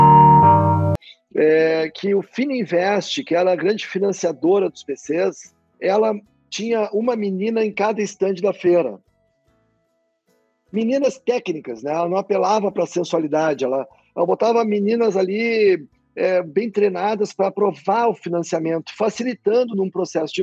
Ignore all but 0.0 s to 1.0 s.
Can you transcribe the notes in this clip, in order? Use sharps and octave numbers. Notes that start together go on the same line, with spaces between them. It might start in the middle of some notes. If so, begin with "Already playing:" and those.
Already playing: D2 D3 F#3 A#4
G2 D#3 G3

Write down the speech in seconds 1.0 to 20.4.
É, que o Fininvest, que era a grande financiadora dos PCs, ela tinha uma menina em cada stand da feira. Meninas técnicas, né? Ela não apelava para sensualidade, ela ela botava meninas ali é, bem treinadas para aprovar o financiamento, facilitando num processo de